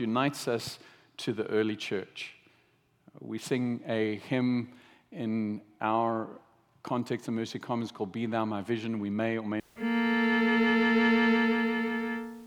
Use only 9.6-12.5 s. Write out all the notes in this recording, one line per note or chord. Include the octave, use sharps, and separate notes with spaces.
A#3 A4